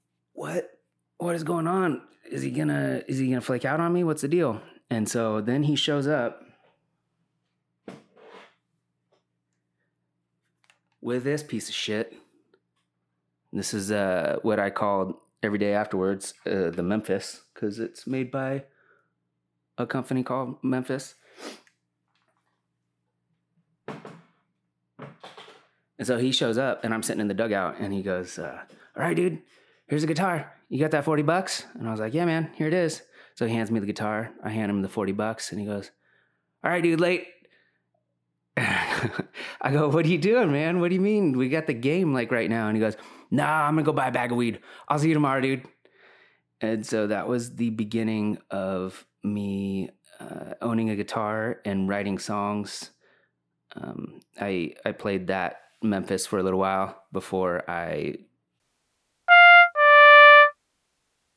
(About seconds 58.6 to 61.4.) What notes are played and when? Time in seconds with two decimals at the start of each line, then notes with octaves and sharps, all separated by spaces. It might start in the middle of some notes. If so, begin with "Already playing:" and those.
59.30 F5
59.78 D5